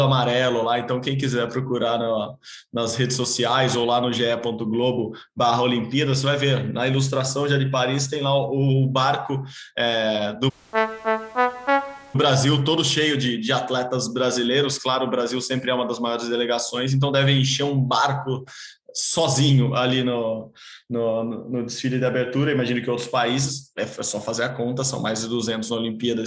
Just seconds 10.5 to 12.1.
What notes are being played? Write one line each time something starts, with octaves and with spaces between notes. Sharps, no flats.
A3
A3
B3
C#4